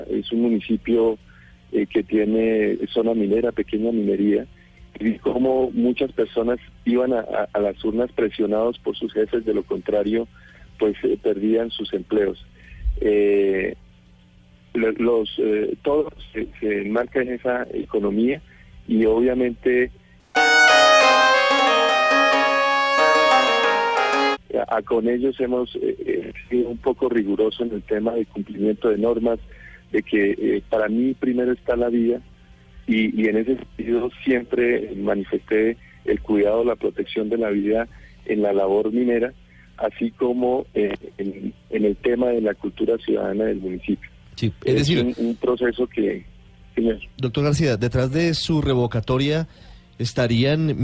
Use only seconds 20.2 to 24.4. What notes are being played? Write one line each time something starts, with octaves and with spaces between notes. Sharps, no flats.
D#3 D#4 F#5
C#3 C#4 D#5
C3 C4 C5
C#5
C#4
C4
A#3 D#5
C3 C4
C#3 C#4
C#3 C#4 C#5
D#3 D#4
D#3 D#4
C3 C4
A#3
G#3 A#4
C3 C4 G#4
C#3 C#4